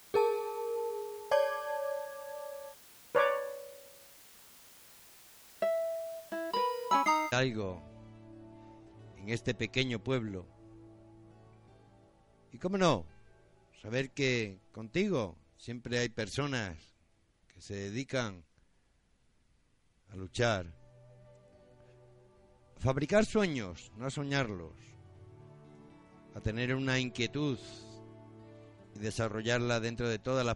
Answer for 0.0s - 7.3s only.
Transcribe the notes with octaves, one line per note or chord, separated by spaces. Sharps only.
G#4 A#4 A5
C#5 D5 A5 D6 G#6
B4 C#5 D5 D6
E5
E4
A#4 B4 B5
C#4 G#5 B5 E6
D#4 A#5 D#6 C7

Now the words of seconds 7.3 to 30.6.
algo en este pequeño pueblo. Y cómo no, saber que contigo siempre hay personas que se dedican a luchar, a fabricar sueños, no a soñarlos, a tener una inquietud y desarrollarla dentro de todas las